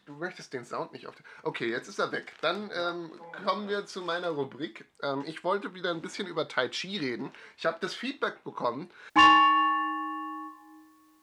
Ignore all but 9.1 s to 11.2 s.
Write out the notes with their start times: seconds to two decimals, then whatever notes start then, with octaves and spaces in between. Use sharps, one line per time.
9.16 D#4 G#5 C6 C#6 A6 F7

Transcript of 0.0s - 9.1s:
Du möchtest den Sound nicht auf. Okay, jetzt ist er weg. Dann ähm, kommen wir zu meiner Rubrik. Ähm, ich wollte wieder ein bisschen über Tai Chi reden. Ich habe das Feedback bekommen,